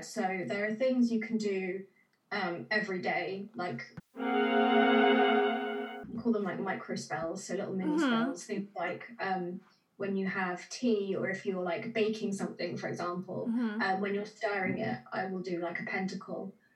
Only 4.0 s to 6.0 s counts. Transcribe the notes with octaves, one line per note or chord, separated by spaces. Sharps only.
A#3 C4 G#4 F5 F#5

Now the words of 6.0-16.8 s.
call them like micro spells, so little mini spells. Things like um, when you have tea, or if you're like baking something, for example, um, when you're stirring it, I will do like a pentacle